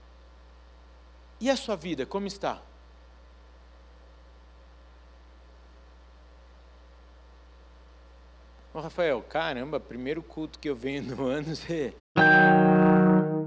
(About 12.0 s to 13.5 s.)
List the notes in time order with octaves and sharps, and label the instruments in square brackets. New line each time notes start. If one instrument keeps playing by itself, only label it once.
[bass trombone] D#3 [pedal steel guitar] F#3 G5 G6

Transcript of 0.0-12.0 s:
E a sua vida, como está? Ô Rafael, caramba, primeiro culto que eu venho no ano,